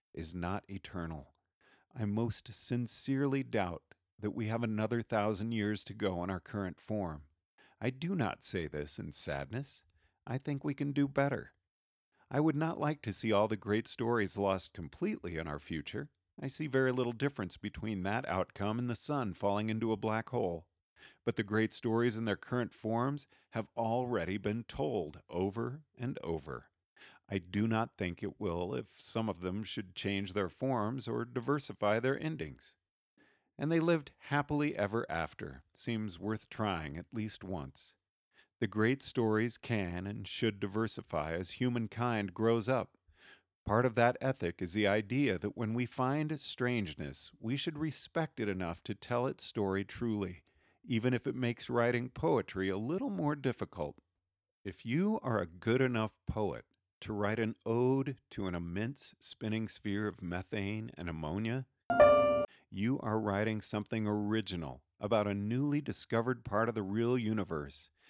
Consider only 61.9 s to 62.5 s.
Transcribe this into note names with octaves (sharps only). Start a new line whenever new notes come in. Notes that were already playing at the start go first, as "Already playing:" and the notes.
Already playing: F5
D5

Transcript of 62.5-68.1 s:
you are writing something original about a newly discovered part of the real universe.